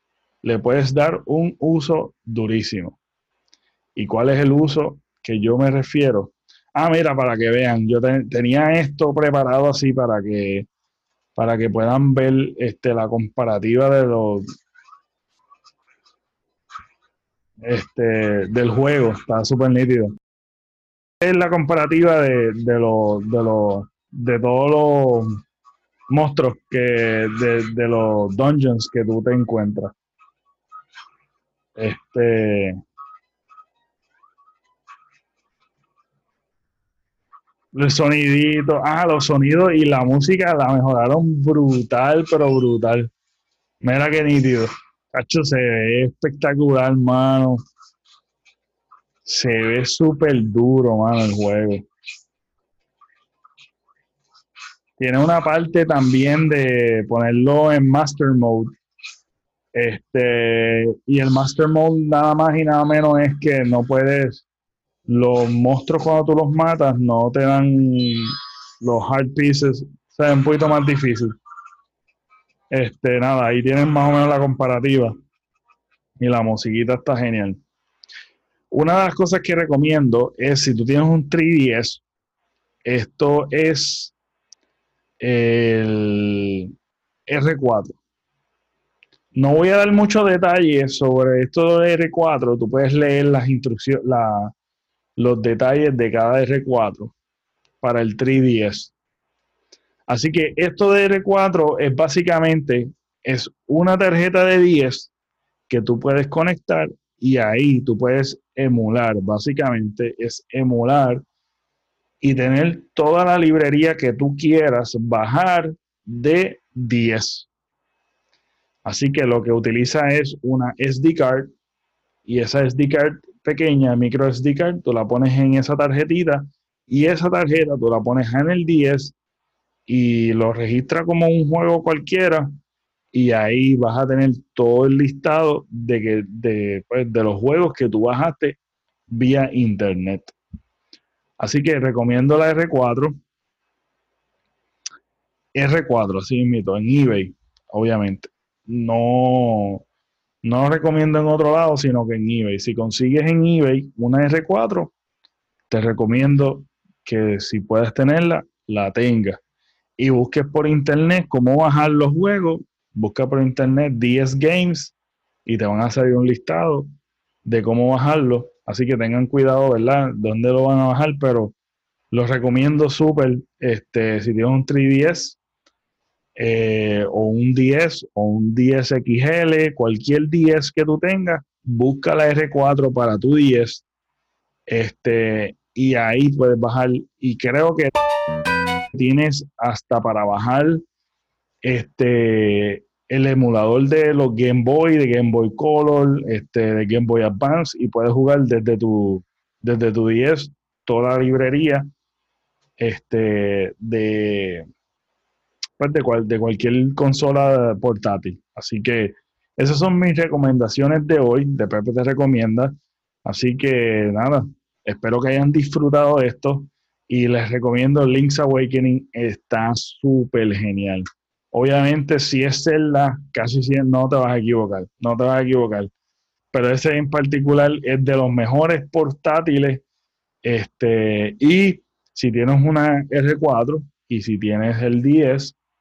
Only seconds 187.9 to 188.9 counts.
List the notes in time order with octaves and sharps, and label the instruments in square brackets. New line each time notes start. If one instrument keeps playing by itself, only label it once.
[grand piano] D5 [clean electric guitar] A5 [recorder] D6
[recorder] A#5
[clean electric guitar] D#2
[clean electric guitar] F2 B4 [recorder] G6 [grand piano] D#7
[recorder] F#5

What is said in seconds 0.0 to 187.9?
le puedes dar un uso durísimo. ¿Y cuál es el uso que yo me refiero? Ah, mira, para que vean, yo tenía esto preparado así para que para que puedan ver este, la comparativa de los este, del juego, está súper nítido. Es la comparativa de, de, los de, los de todos los monstruos que de, de los dungeons que tú te encuentras. Este El sonidito, ah, los sonidos y la música la mejoraron brutal, pero brutal. Mira qué nítido. Cacho, se ve espectacular, mano. Se ve súper duro, mano, el juego. Tiene una parte también de ponerlo en Master Mode. Este, y el Master Mode nada más y nada menos es que no puedes los monstruos cuando tú los matas no te dan los hard pieces, o sea, un poquito más difícil. Este, nada, ahí tienes más o menos la comparativa. Y la musiquita está genial. Una de las cosas que recomiendo es si tú tienes un 3DS, esto es el R4. No voy a dar muchos detalles sobre esto de R4, tú puedes leer las instrucciones, los detalles de cada R4 para el 3DS. Así que esto de R4 es básicamente es una tarjeta de 10 que tú puedes conectar y ahí tú puedes emular. Básicamente es emular y tener toda la librería que tú quieras bajar de 10. Así que lo que utiliza es una SD card y esa SD card pequeña, micro SD card, tú la pones en esa tarjetita y esa tarjeta tú la pones en el 10 y lo registra como un juego cualquiera y ahí vas a tener todo el listado de, que, de, pues, los juegos que tú bajaste vía internet. Así que recomiendo la R4. R4, así invito, en eBay, obviamente. No, no lo recomiendo en otro lado, sino que en eBay. Si consigues en eBay una R4, te recomiendo que si puedes tenerla, la tengas. Y busques por internet cómo bajar los juegos. Busca por internet 10 Games y te van a salir un listado de cómo bajarlo. Así que tengan cuidado, ¿verdad? Dónde lo van a bajar, pero los recomiendo súper. Este, si tienes un 3DS, eh, o un 10 o un 10 XL, cualquier 10 que tú tengas, busca la R4 para tu 10 este, y ahí puedes bajar. Y creo que